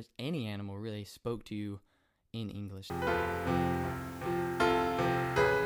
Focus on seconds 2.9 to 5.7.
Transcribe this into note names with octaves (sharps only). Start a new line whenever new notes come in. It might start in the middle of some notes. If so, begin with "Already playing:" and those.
Already playing: F1 F2 C3 F3 G#4
B4
F1 F4 A4
F2 C3 F3
C2
C3 F3
C2 F4 A4
C3 F3
A1 G#4 B4